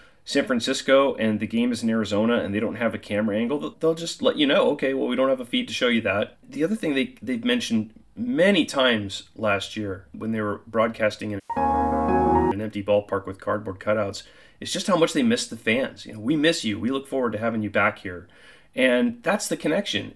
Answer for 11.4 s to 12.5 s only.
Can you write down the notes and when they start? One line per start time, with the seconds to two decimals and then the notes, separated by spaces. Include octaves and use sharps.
11.50 A#5
11.56 D#2 G#5
11.74 D#2
11.92 D#2
12.08 F#3 G#5
12.26 E2
12.35 A#5